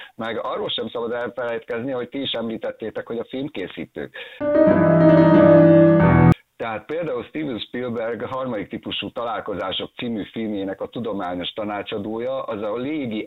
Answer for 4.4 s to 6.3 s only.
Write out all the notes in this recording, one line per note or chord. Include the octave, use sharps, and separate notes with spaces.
D4
D#4
G2 E3 E4
D#4
D4
D#4
G2 E3 D4
E2 B2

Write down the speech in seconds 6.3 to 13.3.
Tehát például Steven Spielberg harmadik típusú találkozások című filmjének a tudományos tanácsadója, az a légi